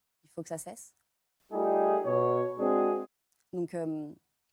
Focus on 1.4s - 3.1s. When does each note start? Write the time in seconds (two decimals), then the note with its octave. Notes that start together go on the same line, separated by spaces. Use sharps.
1.52 G3 A3 D#4 F4 G4 G#4
2.05 B2 C#5
2.58 G#3 C4 D4 F#4 G#4